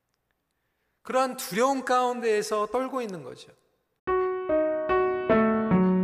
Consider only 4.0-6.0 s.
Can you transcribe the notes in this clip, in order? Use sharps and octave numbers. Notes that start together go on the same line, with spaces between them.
F#4
D#4
F#4
A3
F#3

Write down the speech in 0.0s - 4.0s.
그러한 두려움 가운데에서 떨고 있는 거죠.